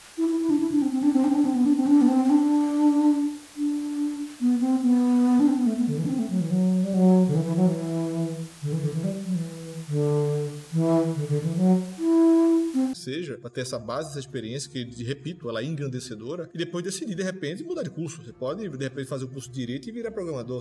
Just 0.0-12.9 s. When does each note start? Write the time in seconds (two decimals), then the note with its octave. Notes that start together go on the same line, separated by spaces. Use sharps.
0.18 E4
0.29 E4
0.40 E4
0.50 D4
0.60 E4
0.71 D4
0.82 C4
0.92 C4
1.03 D4
1.13 C4
1.24 D4
1.29 C4
1.35 D4
1.45 C4
1.55 B3
1.66 D4
1.77 C4
1.87 D4
2.01 B3
2.08 C4
2.25 C4
2.30 D4
3.56 D4
4.41 B3
4.61 C4
4.82 B3
5.40 D4
5.48 C4
5.57 B3
5.66 A3
5.77 B3
5.88 D3
5.98 E3
6.05 D4
6.09 C4
6.19 A3
6.30 F#3
6.40 E3
6.51 F#3
6.83 G3
6.94 F#3
7.28 D3
7.35 E3
7.45 E3
7.57 F#3
7.67 E3
8.62 D3
8.73 E3
8.83 D3
8.94 E3
9.04 G3
9.25 F#3
9.35 E3
9.88 D3
10.72 E3
11.15 D3
11.28 D3
11.43 E3
11.57 F#3
11.99 E4
12.74 C4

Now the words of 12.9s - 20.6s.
seja, pra ter essa base, essa experiência, que, repito, ela é engrandecedora e depois decidir, de repente, mudar de curso. Você pode, de repente, fazer o curso de Direito e virar programador.